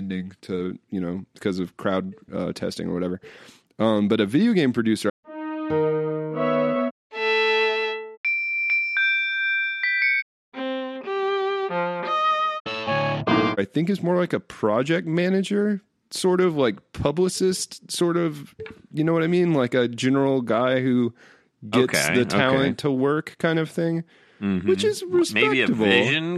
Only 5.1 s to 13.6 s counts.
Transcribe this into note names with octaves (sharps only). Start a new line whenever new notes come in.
D#4
D#3
B3 C#5 E5
A3 E5
D7
D7
G6
B6
C#7
C4
G4
F3
D#5
A4 C#5 E6
D2 A2 C#5 G#5
B1 A2 A#3 C6 D6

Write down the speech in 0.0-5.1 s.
ending to you know because of crowd uh, testing or whatever. Um, but a video game producer,